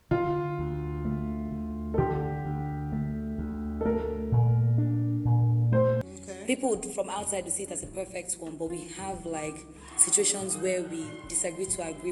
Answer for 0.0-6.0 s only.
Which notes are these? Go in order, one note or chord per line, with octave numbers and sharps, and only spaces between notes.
D3 F4
D2
A3
D2
A4
D3 G4
D2
A3
D2
A4
A3 A#4
A#2
D4
A#2
A3 C5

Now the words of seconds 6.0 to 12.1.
Okay. People from outside would see it as a perfect one, but we have like situations where we disagree to agree.